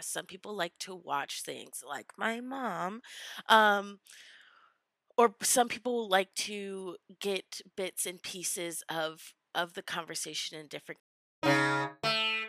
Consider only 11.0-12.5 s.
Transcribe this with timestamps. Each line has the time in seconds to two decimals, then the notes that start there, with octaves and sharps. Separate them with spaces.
11.43 C#3 D#4
12.03 A3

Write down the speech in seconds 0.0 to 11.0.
Some people like to watch things, like my mom. Um, or some people like to get bits and pieces of of the conversation in different